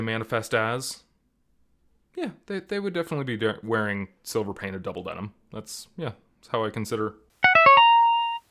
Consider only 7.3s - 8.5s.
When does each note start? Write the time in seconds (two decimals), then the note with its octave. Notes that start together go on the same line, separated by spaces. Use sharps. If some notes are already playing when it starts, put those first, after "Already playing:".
7.44 F#5
7.55 E5
7.66 C#5
7.77 A#5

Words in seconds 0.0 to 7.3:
manifest as, yeah, they they would definitely be wearing silver painted double denim. That's yeah, that's how I consider